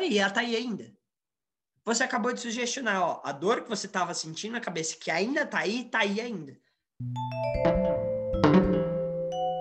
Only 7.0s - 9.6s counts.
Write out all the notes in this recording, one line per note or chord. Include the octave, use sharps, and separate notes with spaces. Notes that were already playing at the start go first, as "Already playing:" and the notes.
Already playing: B2
A5
E5
D5
C3 C5
E3
F#3
E3
A2
G2 E4
D3 G4
F#3 A4
F#3 C5
E3
F#5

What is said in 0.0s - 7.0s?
Olha aí, ela tá aí ainda. Você acabou de sugestionar, ó, a dor que você estava sentindo na cabeça, que ainda tá aí, tá aí ainda.